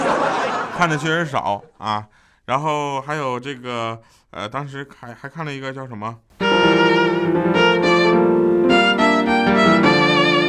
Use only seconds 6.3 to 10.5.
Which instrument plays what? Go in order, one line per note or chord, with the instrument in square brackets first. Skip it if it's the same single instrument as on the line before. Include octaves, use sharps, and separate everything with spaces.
[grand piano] G3 [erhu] A#4
[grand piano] F3
E3 G3
E3
F3
G3
[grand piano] F3 A3 [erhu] A#4
[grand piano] F3 A3 [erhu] D5
[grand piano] A3
G3 A#3
C4
[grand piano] G3 A#3 [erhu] F5
[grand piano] A#3 D4 [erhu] E5
[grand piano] A#3 D4 [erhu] G5
[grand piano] G3 A#3
[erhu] E5
[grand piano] E3 G3
[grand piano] D3 F3 [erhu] D5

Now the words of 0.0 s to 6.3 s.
看的确实少啊，然后还有这个呃，当时还还看了一个叫什么